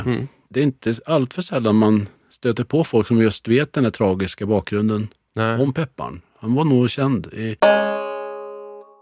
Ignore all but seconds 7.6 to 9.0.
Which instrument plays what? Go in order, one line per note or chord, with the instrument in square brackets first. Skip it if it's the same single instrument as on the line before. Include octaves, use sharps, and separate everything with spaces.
[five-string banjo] G#3 C#4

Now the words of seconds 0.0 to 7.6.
Mm. Det är inte allt för sällan man stöter på folk som just vet den här tragiska bakgrunden Nej. om Pepparn. Han var nog känd,